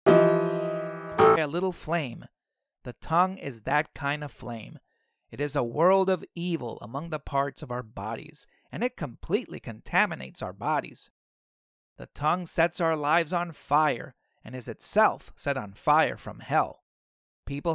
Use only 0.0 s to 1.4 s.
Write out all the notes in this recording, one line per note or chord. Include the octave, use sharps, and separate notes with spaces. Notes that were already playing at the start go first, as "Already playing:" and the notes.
E3 F3 G4 D#5
A1 A4 G5 D#6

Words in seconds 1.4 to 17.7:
a little flame. The tongue is that kind of flame. It is a world of evil among the parts of our bodies, and it completely contaminates our bodies. The tongue sets our lives on fire and is itself set on fire from hell. People